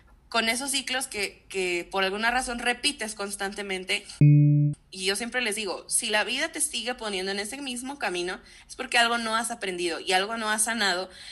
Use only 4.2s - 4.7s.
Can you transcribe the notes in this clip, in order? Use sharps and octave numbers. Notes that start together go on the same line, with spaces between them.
D3